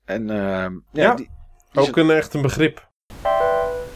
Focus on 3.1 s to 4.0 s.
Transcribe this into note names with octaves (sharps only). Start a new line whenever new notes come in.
D5 E5 G5 C6
B4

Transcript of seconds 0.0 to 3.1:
En ja, ja die, die ook een echt een begrip.